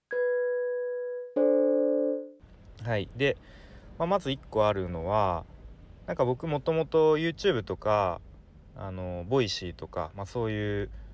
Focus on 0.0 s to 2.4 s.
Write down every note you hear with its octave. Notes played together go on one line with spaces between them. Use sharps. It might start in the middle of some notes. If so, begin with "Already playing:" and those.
B4 G#6
D4 A4 C5 D5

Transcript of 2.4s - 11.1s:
はい、で、まあ、まず1個あるのは なんか僕もともと YouTube とか あのボイシーとか、まあ、そういう、